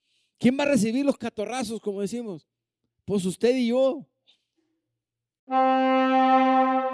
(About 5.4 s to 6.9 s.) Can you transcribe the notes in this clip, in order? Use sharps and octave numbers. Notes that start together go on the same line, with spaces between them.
C4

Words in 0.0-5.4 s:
¿Quién va a recibir los catorrazos, como decimos? Pues usted y yo.